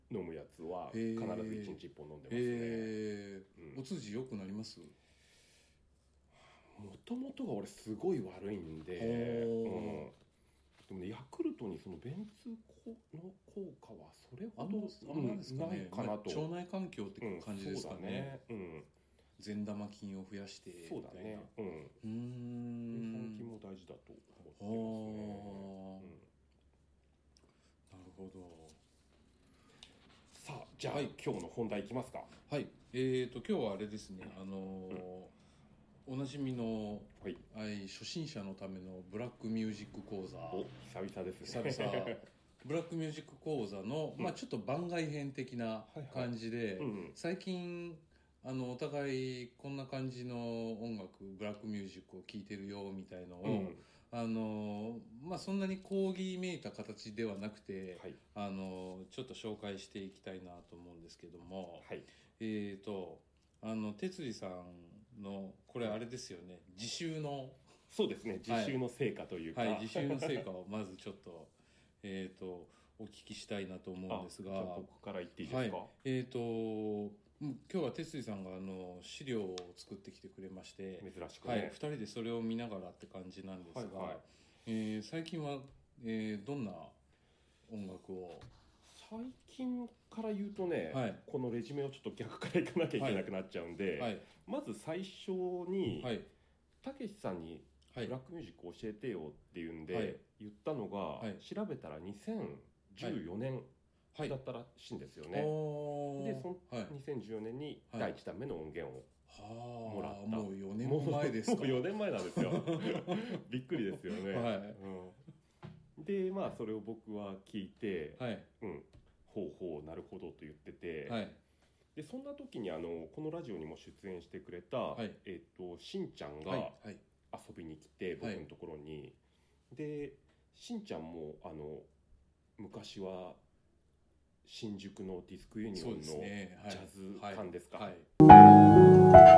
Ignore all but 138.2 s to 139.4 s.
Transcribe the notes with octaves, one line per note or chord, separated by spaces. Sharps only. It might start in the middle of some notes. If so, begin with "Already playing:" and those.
Already playing: D#3 F#3
G#2 F#5 G#5
D#3 F#3
E5 F#5